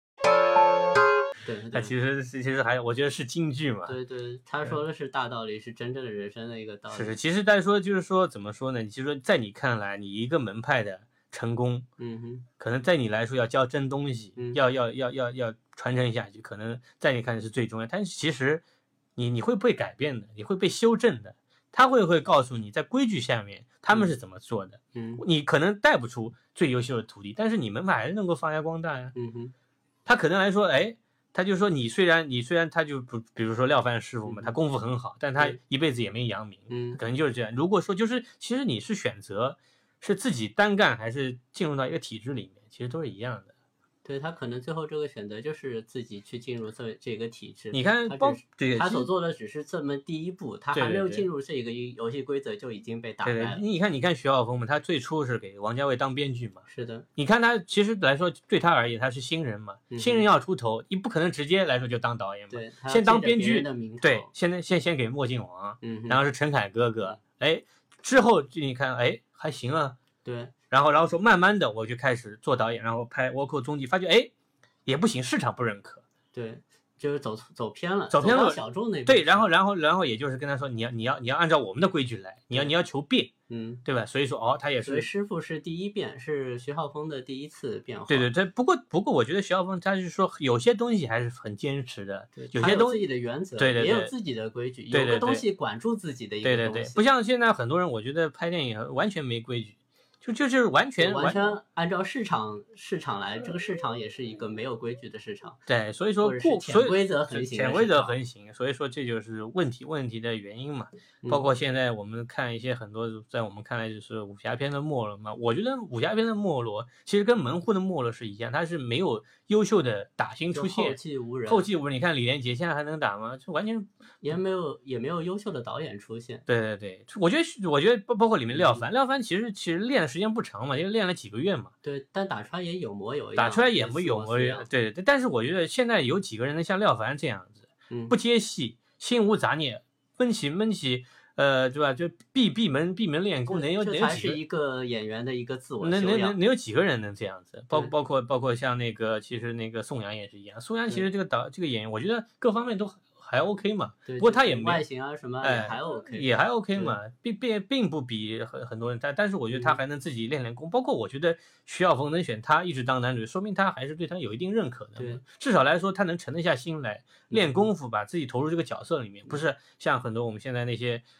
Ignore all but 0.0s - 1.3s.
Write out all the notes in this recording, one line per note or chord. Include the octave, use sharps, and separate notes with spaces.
F3 A4 C#5 D5 G#5 B5 E6
A5
G#4 C6 F6 G6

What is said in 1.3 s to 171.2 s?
对他其实是其实还我觉得是京剧嘛。对对，他说的是大道理，是真正的人生的一个道理。是是，其实但是说就是说怎么说呢？其实说在你看来，你一个门派的成功，嗯哼，可能在你来说要教真东西，嗯要要要要要传承下去，可能在你看来是最重要。但是其实你你会被改变的，你会被修正的。他会会告诉你在规矩下面他们是怎么做的。嗯你可能带不出最优秀的徒弟，但是你门派还是能够发扬光大呀。嗯哼，他可能还说，哎，他就说你虽然你虽然他就不，比如说廖凡师傅嘛，嗯他功夫很好，但他一辈子也没扬名，嗯可能就是这样。如果说就是其实你是选择是自己单干还是进入到一个体制里面，其实都是一样的。对他可能最后这个选择就是自己去进入这这个体制。你看，他包对他所做的只是这么第一步，他还没有进入这个游戏规则就已经被打对对。你看你看徐浩峰嘛，他最初是给王家卫当编剧嘛。是的，你看他其实来说，对他而言他是新人嘛，嗯新人要出头，你不可能直接来说就当导演嘛。对，他先当编剧对，，现在先先给墨镜王，嗯，然后是陈凯哥哥，哎，之后就你看，哎，还行啊，对，然后然后说慢慢的我就开始做导演，然后拍倭寇踪迹，发觉哎也不行，市场不认可，对，就是走走偏了，走偏了到小众那边对，然后然后然后也就是跟他说你要你要你要按照我们的规矩来，你要你要求变，嗯，对吧？所以说哦，他也所以是。师傅是第一变，是徐浩峰的第一次变化。对对对，不过不过，我觉得徐浩峰他是说有些东西还是很坚持的对，，有些东西自己的原则，对对对。也有自己的规矩，对对对有个东西管住自己的一对对对，个东西，不像现在很多人，我觉得拍电影完全没规矩，就就是完全完全按照市场市场来，这个市场也是一个没有规矩的市场，对，所以说潜规则横行潜规则横行，所以说这就是问题问题的原因嘛。嗯包括现在我们看一些很多，在我们看来就是武侠片的没落嘛。我觉得武侠片的没落其实跟门户的没落是一样，它是没有优秀的打星出现。后继无人，后继无人，你看李连杰现在还能打吗？就完全也没有也没有优秀的导演出现。对对对，我觉得我觉得包包括里面廖凡，廖凡其实其实练的时间不长嘛，因为练了几个月嘛。对，但打出来也有模有样，打出来也没有模有样对对对，但是我觉得现在有几个人能像廖凡这样子，嗯不接戏，心无杂念，闷起闷起，呃，对吧？就闭闭门闭门练功，能有这能有几个才是一个演员的一个自我能能能。能有几个人能这样子？包包括包括像那个，其实那个宋阳也是一样。宋阳其实这个导这个演员，我觉得各方面都 还还 OK 嘛。对，不过他也没外形啊什么也哎还 OK，也还 OK 嘛，并并并不比很很多人，但但是我觉得嗯他还能自己练练功，包括我觉得徐晓峰能选他一直当男主，说明他还是对他有一定认可的对。至少来说，他能沉得下心来练功夫，把自己投入这个角色里嗯面，不是像很多我们现在那些